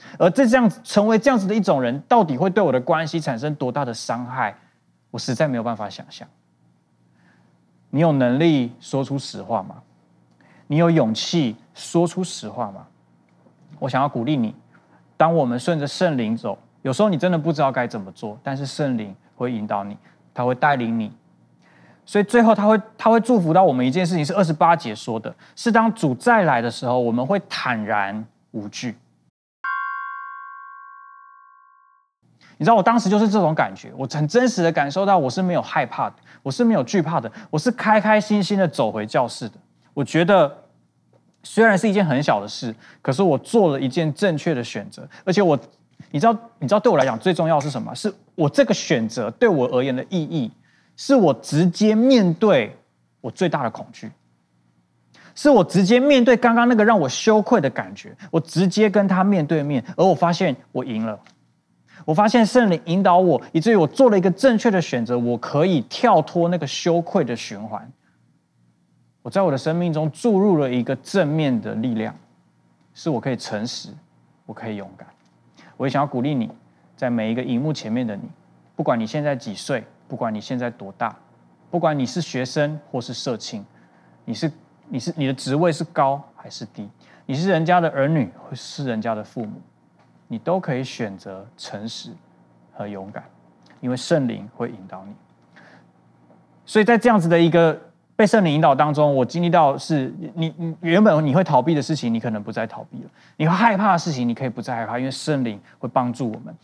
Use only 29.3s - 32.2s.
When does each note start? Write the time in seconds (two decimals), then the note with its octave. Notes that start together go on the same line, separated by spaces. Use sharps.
29.64 C6 C#6 F6 G6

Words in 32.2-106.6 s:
你知道我当时就是这种感觉，我很真实的感受到我是没有害怕的，我是没有惧怕的，我是开开心心的走回教室的。我觉得虽然是一件很小的事，可是我做了一件正确的选择，而且我，你知道，你知道对我来讲最重要是什么？是我这个选择对我而言的意义，是我直接面对我最大的恐惧，是我直接面对刚刚那个让我羞愧的感觉，我直接跟他面对面，而我发现我赢了。我发现圣灵引导我，以至于我做了一个正确的选择，我可以跳脱那个羞愧的循环。我在我的生命中注入了一个正面的力量，是我可以诚实，我可以勇敢。我也想要鼓励你，在每一个荧幕前面的你，不管你现在几岁，不管你现在多大，不管你是学生或是社青，你是你是你的职位是高还是低，你是人家的儿女或是人家的父母。你都可以选择诚实和勇敢，因为圣灵会引导你。所以在这样子的一个被圣灵引导当中，我经历到是你你原本你会逃避的事情，你可能不再逃避了；你会害怕的事情，你可以不再害怕，因为圣灵会帮助我们。